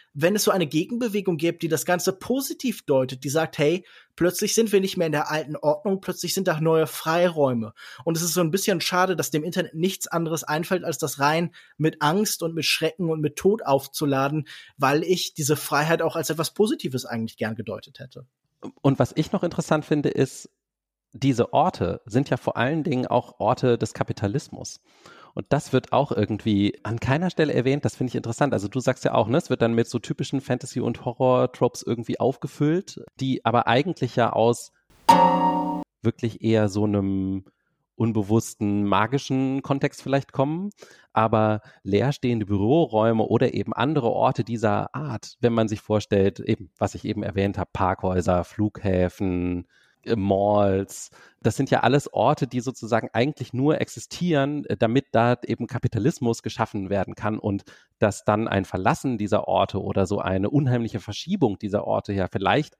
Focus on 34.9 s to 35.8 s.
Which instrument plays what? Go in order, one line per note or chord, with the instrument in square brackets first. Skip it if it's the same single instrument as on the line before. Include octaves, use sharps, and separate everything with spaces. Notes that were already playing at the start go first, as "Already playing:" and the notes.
[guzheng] F2 F#3 D4 [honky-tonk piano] A#5